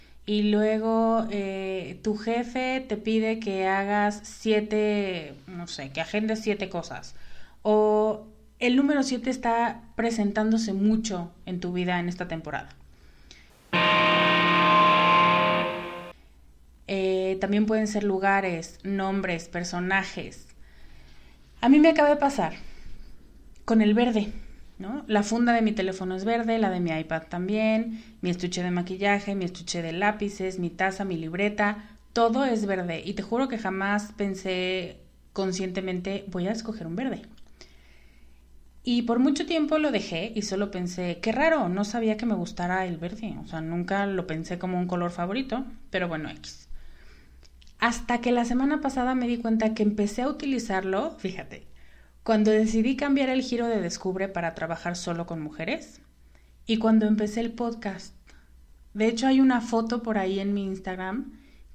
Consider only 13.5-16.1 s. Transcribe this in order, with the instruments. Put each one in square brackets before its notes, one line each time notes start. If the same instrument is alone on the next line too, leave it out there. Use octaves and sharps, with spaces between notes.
[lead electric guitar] F3 D#4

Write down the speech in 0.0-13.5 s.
y luego eh, tu jefe te pide que hagas siete, no sé, que agendes siete cosas. O el número siete está presentándose mucho en tu vida en esta temporada.